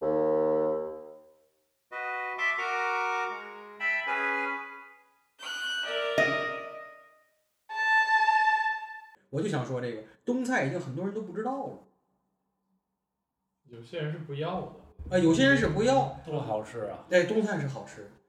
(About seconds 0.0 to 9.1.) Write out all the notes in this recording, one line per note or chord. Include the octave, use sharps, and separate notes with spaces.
D#2
F#4 B4 D#5
E5 A5 C6 D6
F#4 A#4 A#5 C#6 D6
G#3
E5 G5 A5 B5
C#4 G#4 B4 G#5
F#6 G6
A#4 D5 E5
D#5
A5